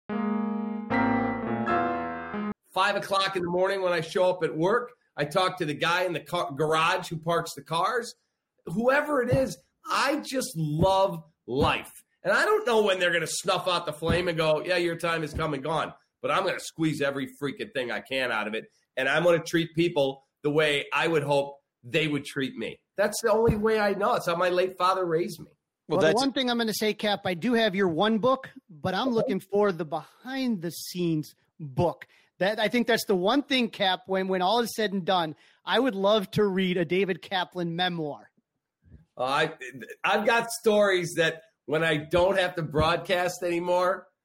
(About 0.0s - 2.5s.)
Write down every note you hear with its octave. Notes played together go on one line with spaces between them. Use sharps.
G#3 A#3
A1 A#3 C4 A#5 F6 B6
A#2 A3
E2 F4 E6 G#6
G#3